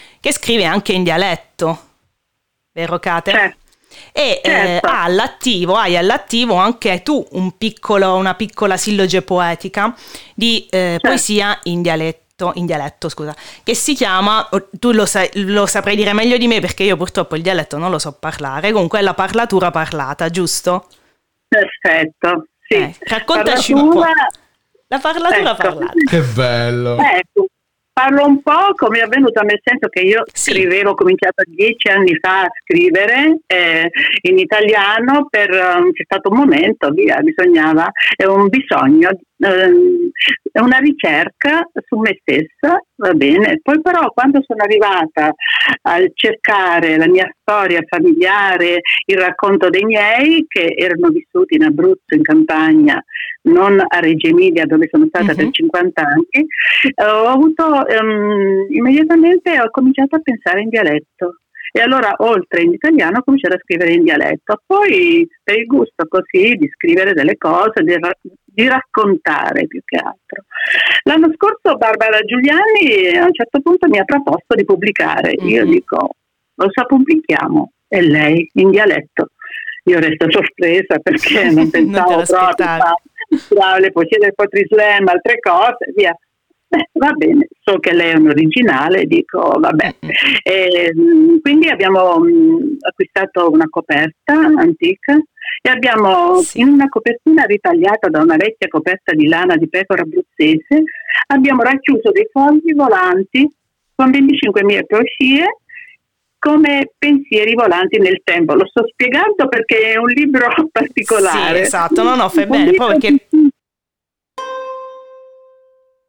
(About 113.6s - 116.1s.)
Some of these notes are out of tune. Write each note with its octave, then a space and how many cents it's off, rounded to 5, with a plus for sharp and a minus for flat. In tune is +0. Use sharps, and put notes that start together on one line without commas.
C5 -5